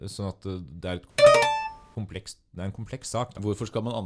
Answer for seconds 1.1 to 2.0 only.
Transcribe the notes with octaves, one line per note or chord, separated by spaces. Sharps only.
D5
D#5
A#4
A5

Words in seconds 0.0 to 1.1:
du? Sånn at eh, det er, et